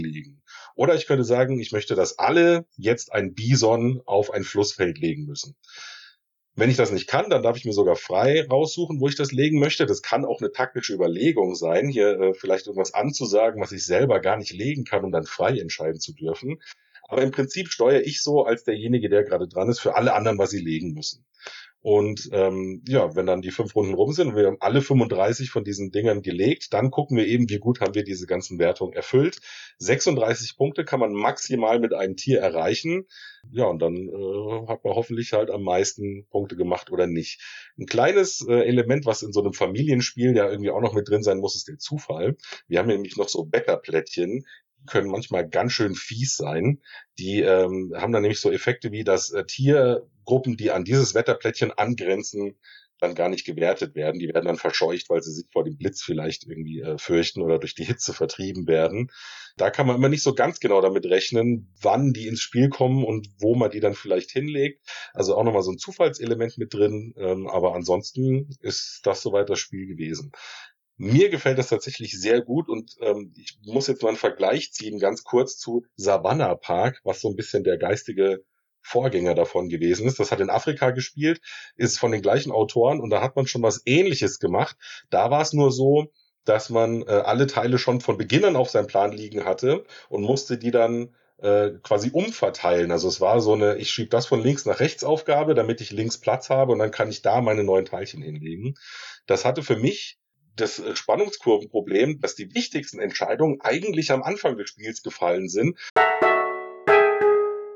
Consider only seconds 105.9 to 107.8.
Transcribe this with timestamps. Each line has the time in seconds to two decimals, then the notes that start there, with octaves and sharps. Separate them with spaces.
105.96 A4 E5 F#5 A#5
106.22 F#4 A4 D#5 E5
106.88 G#4 A4 E5 G5 G#5
107.21 G#4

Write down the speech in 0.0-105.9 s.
legen. Oder ich könnte sagen, ich möchte, dass alle jetzt ein Bison auf ein Flussfeld legen müssen. Wenn ich das nicht kann, dann darf ich mir sogar frei raussuchen, wo ich das legen möchte. Das kann auch eine taktische Überlegung sein, hier äh, vielleicht irgendwas anzusagen, was ich selber gar nicht legen kann, um dann frei entscheiden zu dürfen. Aber im Prinzip steuere ich so als derjenige, der gerade dran ist, für alle anderen, was sie legen müssen. Und ähm, ja, wenn dann die fünf Runden rum sind und wir haben alle 35 von diesen Dingern gelegt, dann gucken wir eben, wie gut haben wir diese ganzen Wertungen erfüllt. 36 Punkte kann man maximal mit einem Tier erreichen. Ja, und dann äh, hat man hoffentlich halt am meisten Punkte gemacht oder nicht. Ein kleines äh, Element, was in so einem Familienspiel ja irgendwie auch noch mit drin sein muss, ist der Zufall. Wir haben nämlich noch so Bäckerplättchen, können manchmal ganz schön fies sein. Die ähm, haben dann nämlich so Effekte wie, dass äh, Tiergruppen, die an dieses Wetterplättchen angrenzen, dann gar nicht gewertet werden. Die werden dann verscheucht, weil sie sich vor dem Blitz vielleicht irgendwie äh, fürchten oder durch die Hitze vertrieben werden. Da kann man immer nicht so ganz genau damit rechnen, wann die ins Spiel kommen und wo man die dann vielleicht hinlegt. Also auch nochmal so ein Zufallselement mit drin. Ähm, aber ansonsten ist das soweit das Spiel gewesen. Mir gefällt das tatsächlich sehr gut und ähm, ich muss jetzt mal einen Vergleich ziehen, ganz kurz zu Savannah Park, was so ein bisschen der geistige Vorgänger davon gewesen ist. Das hat in Afrika gespielt, ist von den gleichen Autoren und da hat man schon was ähnliches gemacht. Da war es nur so, dass man äh, alle Teile schon von Beginn an auf seinem Plan liegen hatte und musste die dann äh, quasi umverteilen. Also es war so eine, ich schiebe das von links nach rechts Aufgabe, damit ich links Platz habe und dann kann ich da meine neuen Teilchen hinlegen. Das hatte für mich das äh, Spannungskurvenproblem, dass die wichtigsten Entscheidungen eigentlich am Anfang des Spiels gefallen sind,